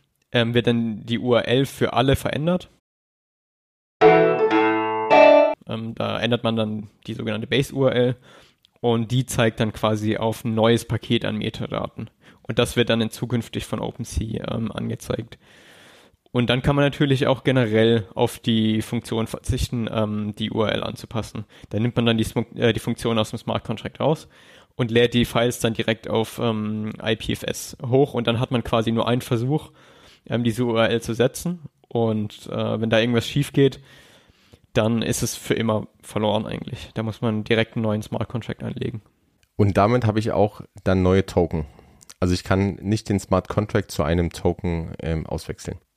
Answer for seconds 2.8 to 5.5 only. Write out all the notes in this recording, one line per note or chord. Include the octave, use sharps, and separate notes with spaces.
B2 E3 A4 E5 F#5
A4
A2
D4 G4 D#5 E5 F#5